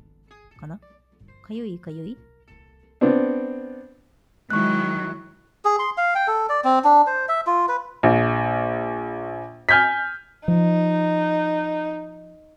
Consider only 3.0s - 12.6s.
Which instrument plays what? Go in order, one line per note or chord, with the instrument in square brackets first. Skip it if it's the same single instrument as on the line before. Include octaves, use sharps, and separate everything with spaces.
[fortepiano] B3 C4 D4
[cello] D#3 F#3 [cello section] G#3 E4 [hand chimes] C#6 F#6
[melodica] G#4
C6
F5
G5
A4
D5
C4
D4
C5
E5
F4
B4
[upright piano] A#1
G#5 F6 G6 G#6 B6
[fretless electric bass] F3 [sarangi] D#4